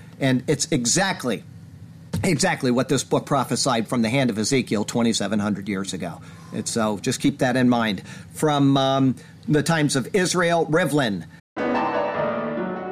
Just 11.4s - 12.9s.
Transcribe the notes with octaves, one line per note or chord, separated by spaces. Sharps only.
A2 G#3 B3 C#4 D4
E5 G5 A5 A#5 C6 D6
B4 C#5 D5 E5 A#5
A#1 D#2 A3 D5
F#3
F#4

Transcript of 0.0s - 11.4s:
And it's exactly exactly what this book prophesied from the hand of Ezekiel 2,700 years ago. And so just keep that in mind. From um, the times of Israel, Rivlin.